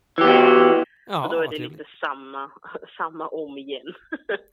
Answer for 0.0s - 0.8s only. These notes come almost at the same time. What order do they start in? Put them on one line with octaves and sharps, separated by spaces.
E3 G4 B3 F#4